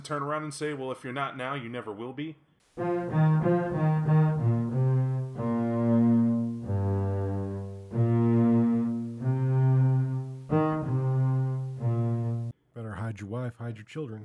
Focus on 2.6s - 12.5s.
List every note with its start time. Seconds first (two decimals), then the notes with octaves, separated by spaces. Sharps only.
2.78 F3
3.10 D#3
3.42 F3
3.74 D#3
4.06 D#3
4.39 A#2
4.71 C3
5.36 A#2
6.63 G2
7.93 A#2
9.21 C3
10.50 D#3
10.82 C3
11.79 A#2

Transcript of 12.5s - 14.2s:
better hide your wife hide your children